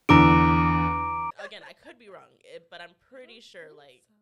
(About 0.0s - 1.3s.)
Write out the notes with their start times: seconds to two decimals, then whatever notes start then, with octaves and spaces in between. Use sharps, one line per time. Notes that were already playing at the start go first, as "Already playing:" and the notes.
0.09 E2 D3 A#5 D6 D7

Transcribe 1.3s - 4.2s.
Again, I could be wrong, it, but I'm pretty sure like